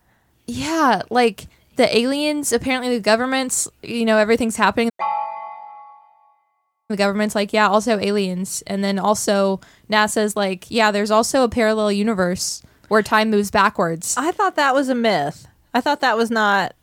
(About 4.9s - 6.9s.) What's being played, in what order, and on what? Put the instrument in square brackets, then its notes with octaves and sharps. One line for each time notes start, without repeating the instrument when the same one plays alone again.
[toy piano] E5 F#5 G#5 A5 C#6 E6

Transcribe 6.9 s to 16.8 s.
The government's like, yeah, also aliens. And then also NASA's like, yeah, there's also a parallel universe where time moves backwards. I thought that was a myth. I thought that was not.